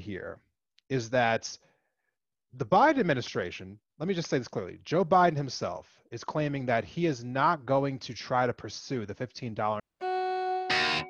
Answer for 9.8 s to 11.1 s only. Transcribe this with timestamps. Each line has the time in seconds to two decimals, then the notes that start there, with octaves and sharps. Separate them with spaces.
10.01 F#4
10.71 D#2